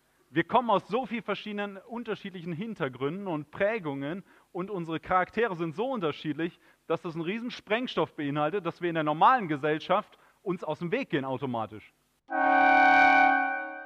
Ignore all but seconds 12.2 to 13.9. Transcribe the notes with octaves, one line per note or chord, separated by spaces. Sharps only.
C#4 D#4 F#5 G5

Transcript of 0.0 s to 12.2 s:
Wir kommen aus so vielen verschiedenen unterschiedlichen Hintergründen und Prägungen und unsere Charaktere sind so unterschiedlich, dass das einen riesen Sprengstoff beinhaltet, dass wir in der normalen Gesellschaft uns aus dem Weg gehen automatisch,